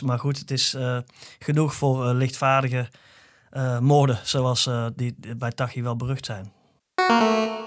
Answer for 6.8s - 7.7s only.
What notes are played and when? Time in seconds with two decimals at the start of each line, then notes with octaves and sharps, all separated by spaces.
6.98 F#4
7.10 A#3
7.21 A3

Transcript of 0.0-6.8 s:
Maar goed, het is uh, genoeg voor lichtvaardige moorden, zoals die bij Tachi wel berucht zijn.